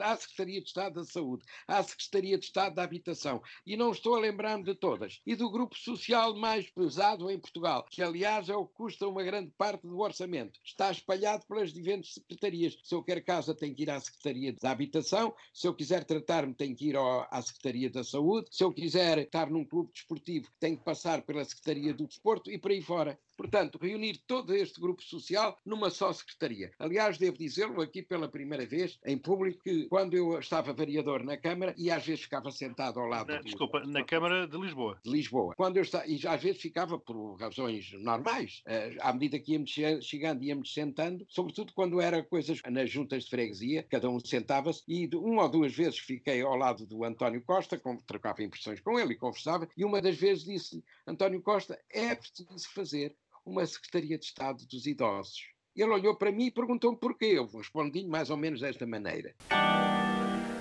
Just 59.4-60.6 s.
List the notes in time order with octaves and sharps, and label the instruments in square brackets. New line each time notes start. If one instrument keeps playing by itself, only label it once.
[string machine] E3 A#3 [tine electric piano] G3 F#5 C#7 [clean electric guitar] D4 [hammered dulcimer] D#4 G4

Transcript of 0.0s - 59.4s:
Há a Secretaria de Estado da Saúde. Há a Secretaria de Estado da Habitação. E não estou a lembrar-me de todas. E do grupo social mais pesado em Portugal, que aliás é o que custa uma grande parte do orçamento. Está espalhado pelas diferentes secretarias. Se eu quero casa, tenho que ir à Secretaria da Habitação. Se eu quiser tratar-me, tenho que ir ao, à Secretaria da Saúde. Se eu quiser estar num clube desportivo, tenho que passar pela Secretaria do Desporto e por aí fora. Portanto, reunir todo este grupo social numa só secretaria. Aliás, devo dizê-lo aqui pela primeira vez em público que quando eu estava vereador na Câmara e às vezes ficava sentado ao lado. Na, desculpa, na Câmara de Lisboa. De Lisboa. Quando eu estava, e às vezes ficava por razões normais, eh, à medida que íamos chegando íamos sentando, sobretudo quando era coisas nas juntas de freguesia, cada um sentava-se e uma ou duas vezes fiquei ao lado do António Costa, trocava impressões com ele e conversava, e uma das vezes disse António Costa, é preciso fazer uma Secretaria de Estado dos Idosos. Ele olhou para mim e perguntou-me porquê. Eu respondi mais ou menos desta maneira.